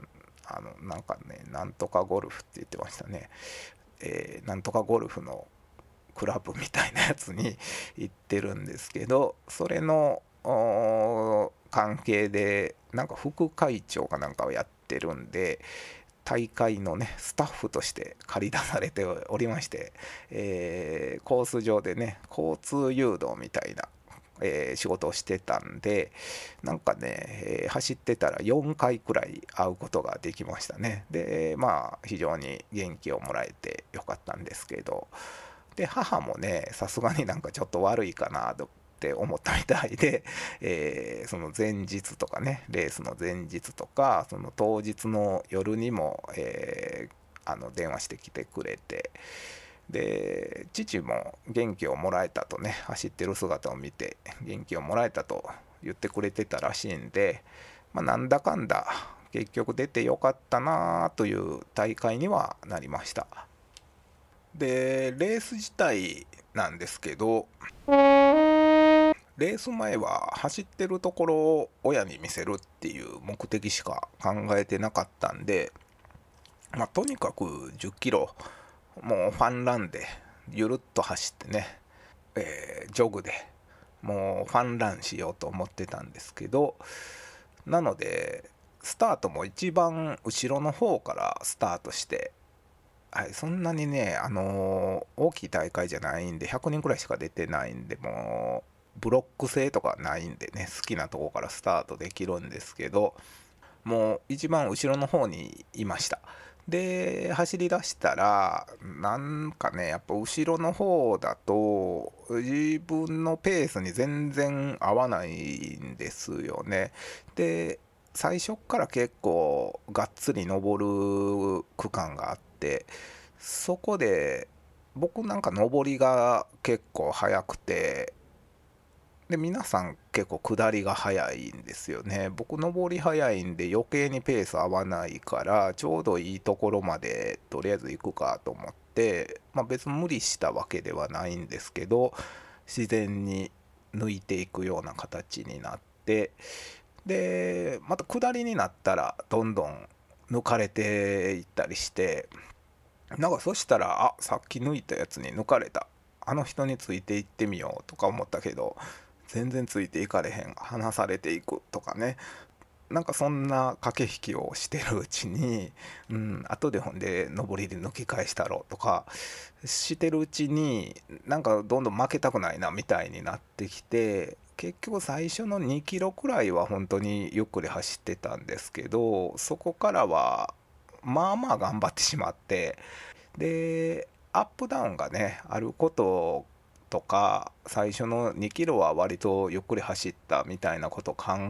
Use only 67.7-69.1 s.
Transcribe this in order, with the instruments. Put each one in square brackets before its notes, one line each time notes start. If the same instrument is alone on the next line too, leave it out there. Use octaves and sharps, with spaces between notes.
[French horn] C#4
D#4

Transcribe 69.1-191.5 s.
レース前は走ってるところを親に見せるっていう目的しか考えてなかったんで、まあ、とにかく10キロ、もうファンランでゆるっと走ってね、えー、ジョグでもうファンランしようと思ってたんですけど、なので、スタートも一番後ろの方からスタートして、はい、そんなにね、あのー、大きい大会じゃないんで、100人くらいしか出てないんで、もう、ブロック制とかないんでね好きなとこからスタートできるんですけど もう一番後ろの方にいました。で走り出したらなんかねやっぱ後ろの方だと自分のペースに全然合わないんですよね。で最初から結構がっつり登る区間があってそこで僕なんか登りが結構速くてで皆さん結構下りが速いんですよね。僕上り速いんで余計にペース合わないからちょうどいいところまでとりあえず行くかと思ってまあ別に無理したわけではないんですけど自然に抜いていくような形になってでまた下りになったらどんどん抜かれていったりしてなんかそしたらあさっき抜いたやつに抜かれた。あの人についていってみようとか思ったけど全然ついていかれへん離されていくとかね。なんかそんな駆け引きをしてるうちに、うん、後でほんで上りで抜き返したろうとかしてるうちに なんかどんどん負けたくないなみたいになってきて結局最初の2キロくらいは本当にゆっくり走ってたんですけどそこからは まあまあ頑張ってしまってでアップダウンがねあること とか最初の2キロは割とゆっくり走ったみたいなことを考